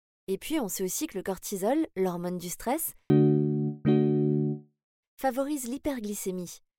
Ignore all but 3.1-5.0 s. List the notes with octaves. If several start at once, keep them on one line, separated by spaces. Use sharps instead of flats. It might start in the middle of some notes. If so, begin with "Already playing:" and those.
Already playing: D3 A3 D4 F#4
D3 A3 D4 F#4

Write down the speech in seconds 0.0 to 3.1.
Et puis on sait aussi que le cortisol, l'hormone du stress,